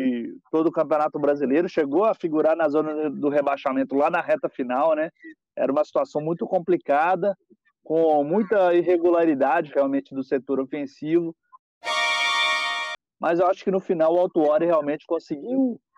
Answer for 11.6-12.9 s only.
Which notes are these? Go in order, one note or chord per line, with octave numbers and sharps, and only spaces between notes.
D#5 F5 A#5 C#6 D6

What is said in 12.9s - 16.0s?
mas eu acho que no final o Autuori realmente conseguiu